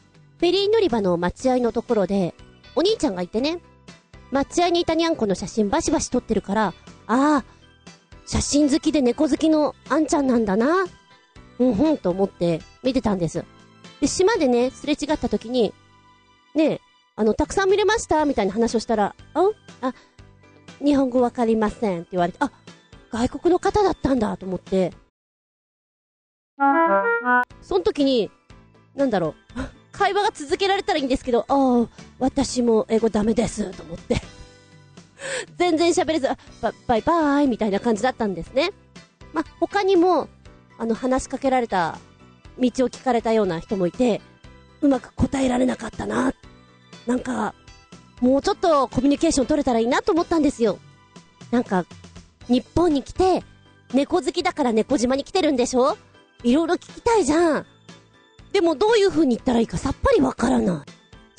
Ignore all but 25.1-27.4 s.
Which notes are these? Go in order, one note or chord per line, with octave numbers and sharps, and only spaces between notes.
C#4
E4
G3
A#4
B3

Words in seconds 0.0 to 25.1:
フェリー乗り場の待合のところで、お兄ちゃんがいてね、待合にいたにゃんこの写真バシバシ撮ってるから、ああ、写真好きで猫好きのあんちゃんなんだな。うんふんと思って見てたんです。で、島でね、すれ違った時に、ねえあの、たくさん見れましたみたいな話をしたら、ああ、日本語わかりませんって言われて、あ、外国の方だったんだと思って、